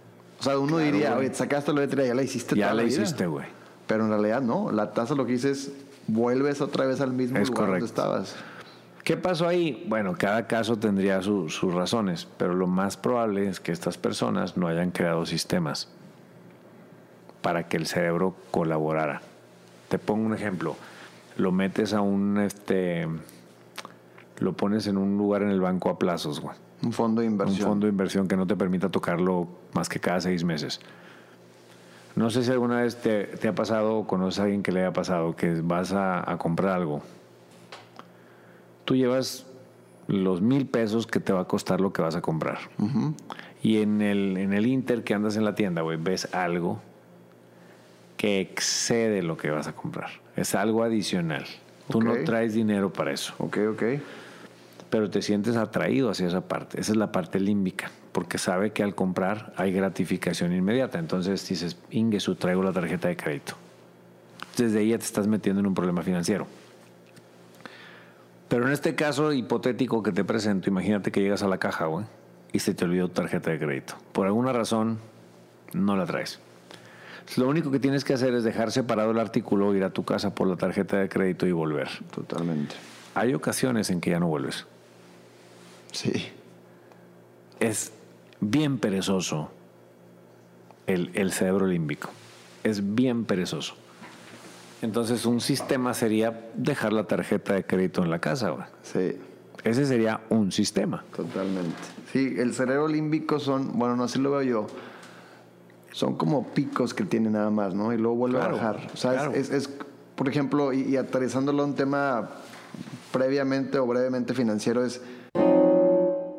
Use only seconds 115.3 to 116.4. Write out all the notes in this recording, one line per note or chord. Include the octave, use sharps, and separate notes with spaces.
F3 F#3 C4 D#4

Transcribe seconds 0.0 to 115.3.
O sea, uno diría, oye, sacaste la lotería, ya la hiciste Ya la hiciste, güey. Pero en realidad no. La tasa lo que dice es vuelves otra vez al mismo lugar donde estabas. ¿Qué pasó ahí? Bueno, cada caso tendría sus razones, pero lo más probable es que estas personas no hayan creado sistemas para que el cerebro colaborara. Te pongo un ejemplo. Lo metes a un, este, lo pones en un lugar en el banco a plazos, güey. Un fondo de inversión. Un fondo de inversión que no te permita tocarlo más que cada seis meses. No sé si alguna vez te, ha pasado o conoces a alguien que le haya pasado que vas a, comprar algo. Tú llevas los mil pesos que te va a costar lo que vas a comprar. Y en el, en el Inter que andas en la tienda, güey, ves algo que excede lo que vas a comprar. Es algo adicional. Tú no traes dinero para eso. Ok, ok. Pero te sientes atraído hacia esa parte. Esa es la parte límbica porque sabe que al comprar hay gratificación inmediata. Entonces dices, Ingesu, traigo la tarjeta de crédito. Desde ahí ya te estás metiendo en un problema financiero. Pero en este caso hipotético que te presento, imagínate que llegas a la caja, güey, y se te olvidó tu tarjeta de crédito. Por alguna razón, no la traes. Lo único que tienes que hacer es dejar separado el artículo, ir a tu casa por la tarjeta de crédito y volver. Totalmente. Hay ocasiones en que ya no vuelves. Sí. Es bien perezoso el, cerebro límbico. Es bien perezoso. Entonces, un sistema sería dejar la tarjeta de crédito en la casa. Güey. Sí. Ese sería un sistema. Totalmente. Sí, el cerebro límbico son, bueno, no así lo veo yo, son como picos que tiene nada más, ¿no? Y luego vuelve a bajar. O sea, es, por ejemplo, y, y aterrizándolo a un tema previamente o brevemente financiero, es